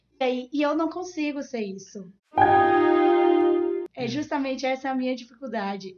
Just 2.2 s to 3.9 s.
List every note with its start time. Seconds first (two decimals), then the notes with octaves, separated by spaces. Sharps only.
2.38 D#4 F4 G4 G5 G#6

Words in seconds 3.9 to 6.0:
É Hum. justamente essa a minha dificuldade.